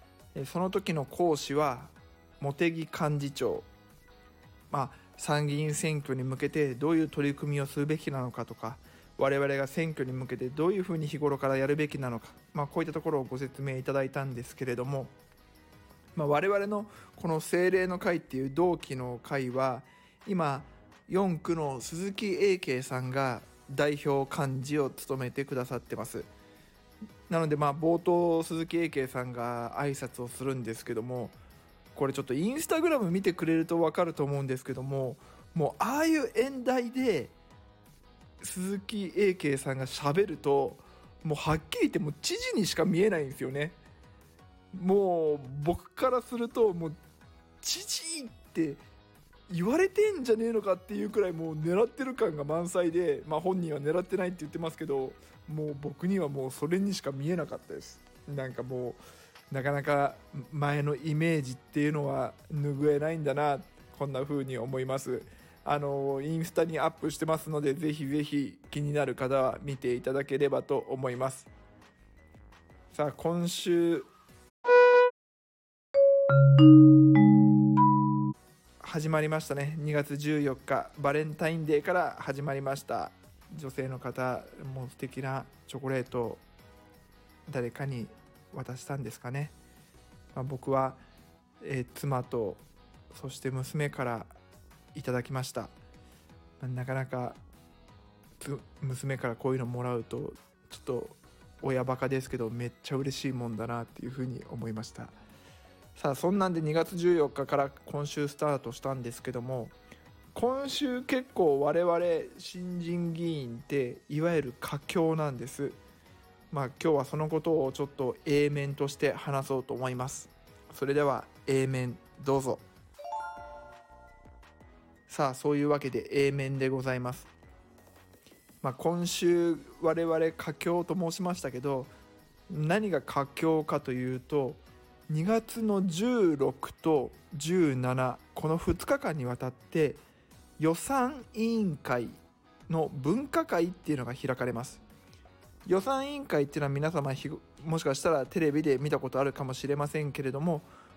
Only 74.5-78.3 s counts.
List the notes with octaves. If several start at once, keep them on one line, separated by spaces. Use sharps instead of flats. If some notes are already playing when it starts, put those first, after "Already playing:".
B4
C#5
C#3
D#4
G#3
B5